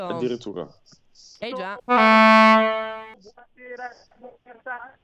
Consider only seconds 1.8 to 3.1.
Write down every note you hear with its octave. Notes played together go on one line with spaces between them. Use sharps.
B3
A3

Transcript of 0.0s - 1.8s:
Addirittura. Eh già.